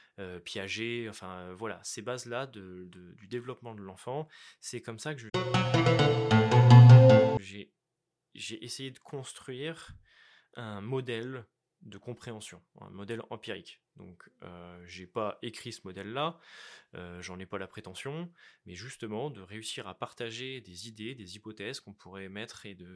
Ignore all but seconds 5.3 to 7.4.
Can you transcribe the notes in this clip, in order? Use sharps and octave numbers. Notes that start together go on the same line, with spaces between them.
F#3
F#3
E3
E3
D3
A2
B2
B2
C3
A2